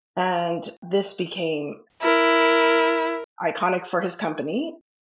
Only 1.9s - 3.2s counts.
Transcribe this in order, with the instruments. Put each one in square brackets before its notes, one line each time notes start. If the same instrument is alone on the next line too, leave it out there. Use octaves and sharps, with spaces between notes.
[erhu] E4 [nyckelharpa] A#4